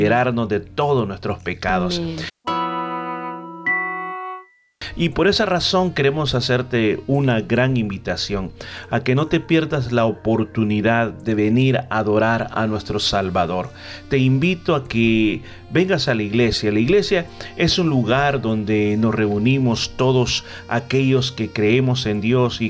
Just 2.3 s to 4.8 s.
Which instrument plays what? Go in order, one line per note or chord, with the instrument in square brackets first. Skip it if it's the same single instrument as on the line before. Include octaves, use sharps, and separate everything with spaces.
[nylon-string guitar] F3 E4 C#5 [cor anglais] B3 [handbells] B5 E6
[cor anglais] F#4 [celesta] B6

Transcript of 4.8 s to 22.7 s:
Y por esa razón queremos hacerte una gran invitación a que no te pierdas pierdas la oportunidad de venir a adorar a nuestro Salvador. Te invito a que vengas a la iglesia. La iglesia es un lugar donde nos reunimos todos aquellos que creemos en Dios y